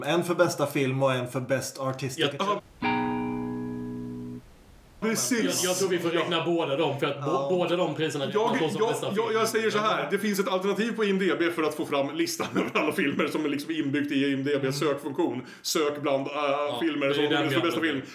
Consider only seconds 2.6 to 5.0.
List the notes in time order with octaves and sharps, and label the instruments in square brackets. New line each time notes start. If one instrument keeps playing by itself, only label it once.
[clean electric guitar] B1 B3 D#4 G#4 G5 A#5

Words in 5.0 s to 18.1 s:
precis. Jag, jag tror vi får räkna båda dem för att bo, båda de priserna Jag, då som jag, bästa jag, film. jag säger så här. Det finns ett alternativ på IMDB för att få fram listan över alla filmer som är liksom inbyggt i IMDBs sökfunktion. Sök bland äh, filmer det som är för bästa film.